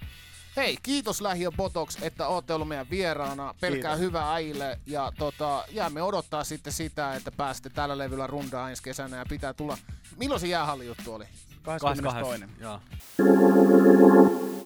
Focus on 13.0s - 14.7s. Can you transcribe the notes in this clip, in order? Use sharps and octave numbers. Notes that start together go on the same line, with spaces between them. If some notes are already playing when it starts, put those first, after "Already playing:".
G3 C4 C#4 F4 G#4 A4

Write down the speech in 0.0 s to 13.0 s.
Hei, kiitos Lähiö Botox, että ootte ollut meidän vieraana. Pelkää Kiitos. hyvää äijille ja tota, jäämme odottaa sitten sitä, että pääsette tällä levyllä rundaan ensi kesänä ja pitää tulla. Milloin se jäähallijuttu oli? 22. Joo.